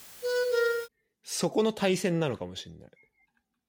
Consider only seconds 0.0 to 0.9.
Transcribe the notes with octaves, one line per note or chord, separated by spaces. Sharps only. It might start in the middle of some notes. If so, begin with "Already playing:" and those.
B4
A#4